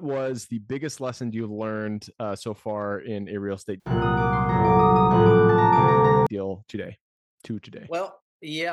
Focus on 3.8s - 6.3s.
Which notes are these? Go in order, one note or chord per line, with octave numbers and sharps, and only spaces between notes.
C2 A#2 F#3 A#3 F#6
D#6
D6
C6
G1 G2 F#3 A#5
D6
D#6
D#6
A#1 A2 A3 C4 F#6
D6
A5
A#5
D2 C3 G3 A#3 D6
A#5
A#5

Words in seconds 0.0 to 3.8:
was the biggest lesson you learned uh, so far in a real estate